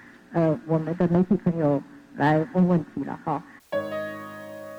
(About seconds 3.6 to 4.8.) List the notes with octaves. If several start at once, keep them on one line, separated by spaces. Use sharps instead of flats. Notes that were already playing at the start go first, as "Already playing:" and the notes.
G#2 D#3 C#5
D#5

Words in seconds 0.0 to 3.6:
呃我们的媒体朋友来问问题了哈。